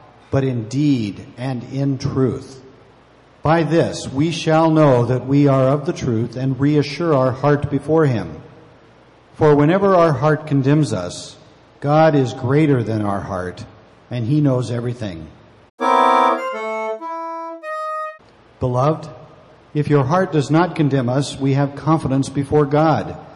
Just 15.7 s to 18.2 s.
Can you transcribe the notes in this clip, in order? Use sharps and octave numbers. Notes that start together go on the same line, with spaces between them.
B3 C4 E4 A#4 C#5 D6
C5 F6
A3 A4
E4
D#5 D#6